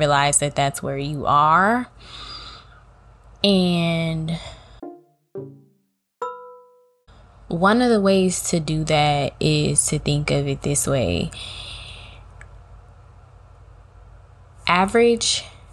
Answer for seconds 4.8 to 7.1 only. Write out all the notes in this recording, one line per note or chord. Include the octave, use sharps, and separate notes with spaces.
D3 D#3 F4
A2 C#3 G3
B4 B5 E6